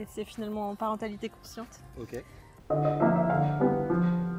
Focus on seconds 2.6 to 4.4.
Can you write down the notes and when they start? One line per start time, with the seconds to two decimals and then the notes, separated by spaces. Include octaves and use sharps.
2.70 D3 D#5
2.85 D#5
3.00 F3 A#3 E5
3.16 E5
3.30 D3 F5
3.60 G3 B3
3.90 F3